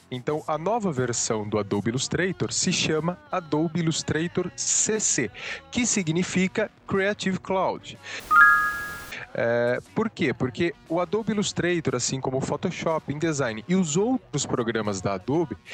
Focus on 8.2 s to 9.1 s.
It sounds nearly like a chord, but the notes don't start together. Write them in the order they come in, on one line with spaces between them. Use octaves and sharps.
D#6 F6 G#6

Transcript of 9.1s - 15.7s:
É, por quê? Porque o Adobe Illustrator, assim como o Photoshop, InDesign e os outros programas da Adobe,